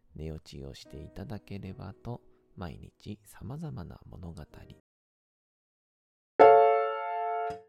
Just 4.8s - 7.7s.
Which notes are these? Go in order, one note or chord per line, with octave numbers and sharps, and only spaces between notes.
A4 C#5 F5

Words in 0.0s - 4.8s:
寝落ちをしていただければと、毎日様々な物語、